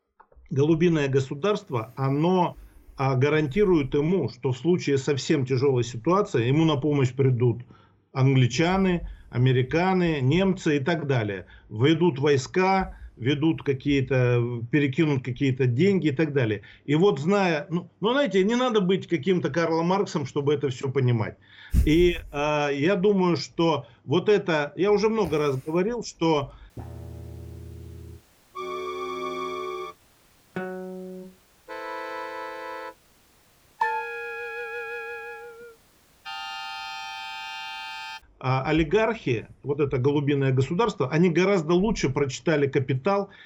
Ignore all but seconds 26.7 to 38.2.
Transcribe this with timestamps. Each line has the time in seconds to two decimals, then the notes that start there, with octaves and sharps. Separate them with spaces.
26.77 E2 A#2
28.56 F2 F#4 C#6 D6
30.56 F#3
31.69 E4 A4 B4 C5
33.81 A#4 G#5 A5
36.25 G5 A5 D#6 F6